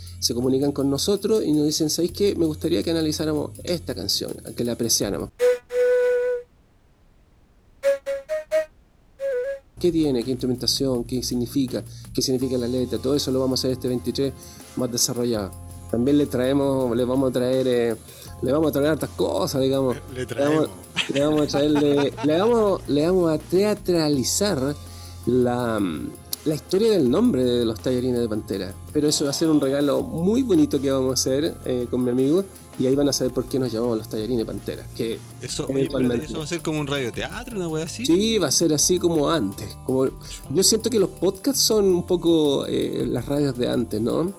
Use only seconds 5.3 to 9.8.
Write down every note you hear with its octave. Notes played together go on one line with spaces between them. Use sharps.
B4
B4
C#5
C#5
D#5
D#5
C#5
B4
C#5